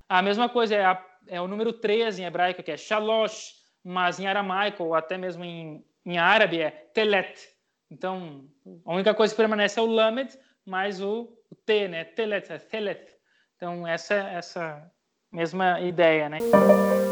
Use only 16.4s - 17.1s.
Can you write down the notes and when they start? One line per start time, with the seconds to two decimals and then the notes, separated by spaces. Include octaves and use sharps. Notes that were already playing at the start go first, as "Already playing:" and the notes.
Already playing: A#3
16.53 G3 D5
16.61 C5
16.69 D5
16.90 C5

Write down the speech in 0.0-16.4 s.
A mesma coisa é, a, é, o número 13 em hebraico, que é shalosh, mas em aramaico ou até mesmo em, em árabe é telet. Então, a única coisa que permanece é o lamed, mais o, o T, né? Telet, é telet. Então, essa essa mesma ideia, né?